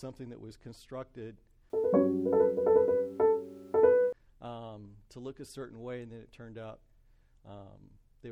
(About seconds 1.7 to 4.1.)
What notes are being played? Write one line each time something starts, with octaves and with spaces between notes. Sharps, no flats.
A4
B4
G2 F#3 C#4 C#5
B4
A4
B4
B4
A4
B4
B4
A4
A4
B4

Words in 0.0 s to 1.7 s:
something that was constructed